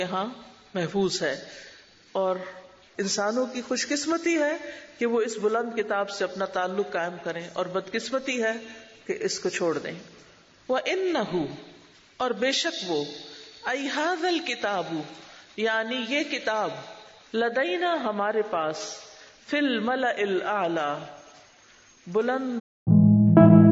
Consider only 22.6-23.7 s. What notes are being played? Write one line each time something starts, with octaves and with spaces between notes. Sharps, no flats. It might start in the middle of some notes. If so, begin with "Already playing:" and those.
A2 E3 G#3
A2 E3 G#3 E4